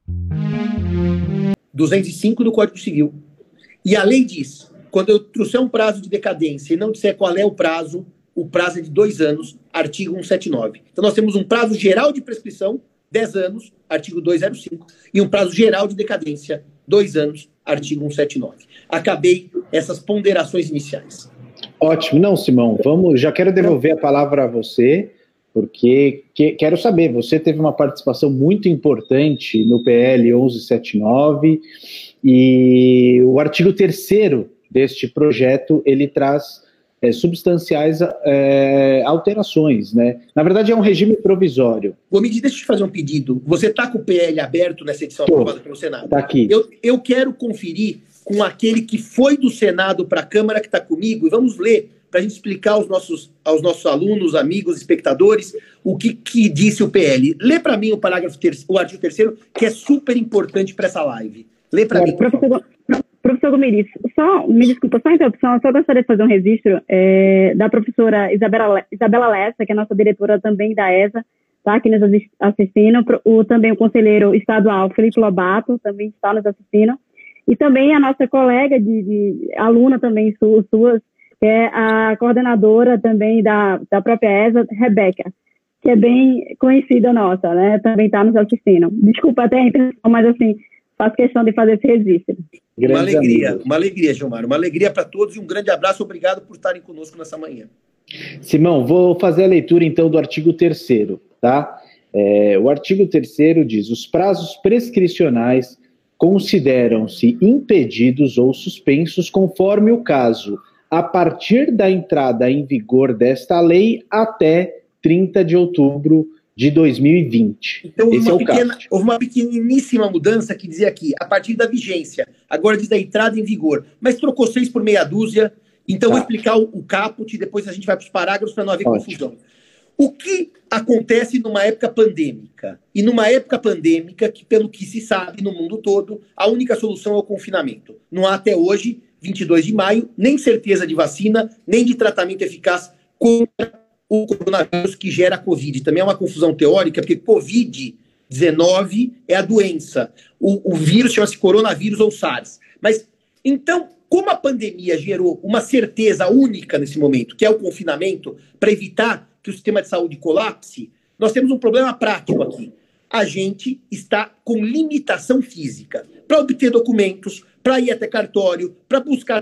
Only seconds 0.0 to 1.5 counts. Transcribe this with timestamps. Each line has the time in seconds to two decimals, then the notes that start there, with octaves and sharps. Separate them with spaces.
0.08 F2
0.31 D#3 G#3
0.53 A#3
0.76 F2 F3
1.00 F2
1.22 D#3 G3